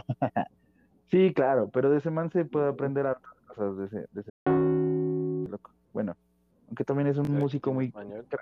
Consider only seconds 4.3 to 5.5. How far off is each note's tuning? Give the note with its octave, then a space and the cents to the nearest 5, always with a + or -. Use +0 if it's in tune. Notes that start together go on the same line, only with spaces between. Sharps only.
D#3 +0 C#4 +0 F#4 -5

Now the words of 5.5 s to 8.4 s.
loco. Bueno, aunque también es un ¿Sabes músico muy es español?